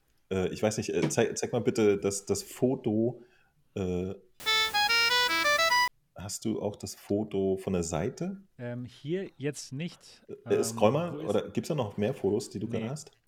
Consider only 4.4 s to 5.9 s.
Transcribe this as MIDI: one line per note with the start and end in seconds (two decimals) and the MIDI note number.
4.46 4.65 69
4.74 4.84 80
4.89 5.06 70
5.10 5.26 71
5.29 5.43 64
5.44 5.58 74
5.58 5.70 76
5.70 5.85 83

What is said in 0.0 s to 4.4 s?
äh, ich weiß nicht, äh, zeig, zeig, mal bitte das, das Foto. Äh,